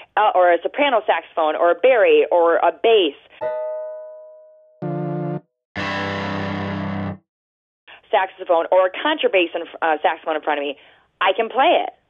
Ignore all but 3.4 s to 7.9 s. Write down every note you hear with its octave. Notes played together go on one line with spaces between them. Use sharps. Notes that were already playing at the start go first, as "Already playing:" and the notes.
B4 D#5 A5
D3 F3
G2 E3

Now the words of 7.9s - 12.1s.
saxophone or a contrabass uh, saxophone in front of me, I can play it